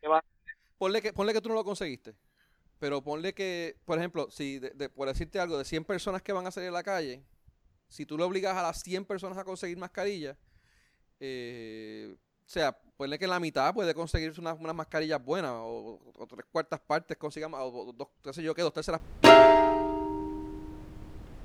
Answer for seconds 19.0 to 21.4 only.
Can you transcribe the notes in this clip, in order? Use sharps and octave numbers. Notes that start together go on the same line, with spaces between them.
D#4 E4 G4 G#4 E5 F5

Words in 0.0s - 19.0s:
¿qué va a hacer? Ponle que, ponle que tú no lo conseguiste. Pero ponle que, por ejemplo, si de, por decirte algo, de 100 personas que van a salir a la calle, si tú le obligas a las 100 personas a conseguir mascarillas, eh, o sea, ponle que la mitad puede conseguirse unas, mascarillas buenas, o, tres cuartas partes consigan, o dos, qué sé yo que dos terceras